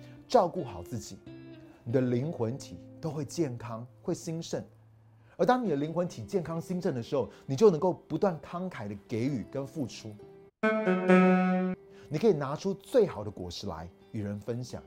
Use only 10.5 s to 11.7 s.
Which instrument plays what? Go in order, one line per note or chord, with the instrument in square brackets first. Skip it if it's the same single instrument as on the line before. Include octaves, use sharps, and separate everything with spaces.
[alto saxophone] A3
F#3
F#3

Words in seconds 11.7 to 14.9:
你可以拿出最好的果实来与人分享。